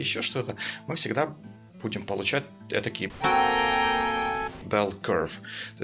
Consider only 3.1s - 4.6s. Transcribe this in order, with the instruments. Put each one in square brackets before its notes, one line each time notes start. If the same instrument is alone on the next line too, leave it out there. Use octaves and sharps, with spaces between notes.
[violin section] A#3 G5 [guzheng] C4 F#4 [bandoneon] A4 G#5 [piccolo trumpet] A#5